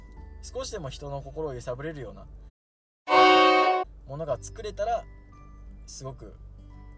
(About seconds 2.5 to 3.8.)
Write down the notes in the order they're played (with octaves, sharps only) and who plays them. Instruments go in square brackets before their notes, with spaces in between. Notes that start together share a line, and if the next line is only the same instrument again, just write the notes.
[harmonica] D#4 C5 C#5 [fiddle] F#4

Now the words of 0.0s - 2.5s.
少しでも人の心を揺さぶれるような